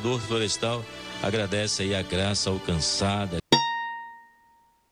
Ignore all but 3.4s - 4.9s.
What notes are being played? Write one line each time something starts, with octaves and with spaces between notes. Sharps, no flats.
A#5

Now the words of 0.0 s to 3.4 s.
do Horto Florestal agradece aí a graça alcançada,